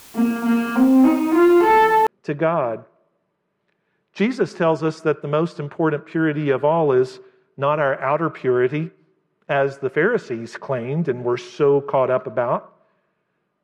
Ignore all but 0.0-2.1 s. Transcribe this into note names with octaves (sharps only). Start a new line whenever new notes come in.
A#3
A#3
C4
D#4
F4
A4